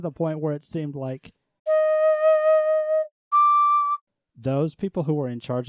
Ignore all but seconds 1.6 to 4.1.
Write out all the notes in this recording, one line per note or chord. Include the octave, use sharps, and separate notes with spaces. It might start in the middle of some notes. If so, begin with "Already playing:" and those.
D#5
D6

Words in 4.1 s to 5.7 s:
those people who were in charge